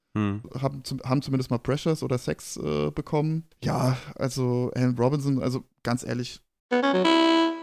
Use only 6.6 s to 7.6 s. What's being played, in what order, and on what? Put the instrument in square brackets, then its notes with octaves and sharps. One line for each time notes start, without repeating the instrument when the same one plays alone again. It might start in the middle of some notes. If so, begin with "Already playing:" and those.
[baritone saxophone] B3
C#4
F#3
E4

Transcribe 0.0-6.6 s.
Hm. Haben, haben zumindest mal Pressures oder Sex äh, bekommen. Ja, also Alan Robinson, also ganz ehrlich,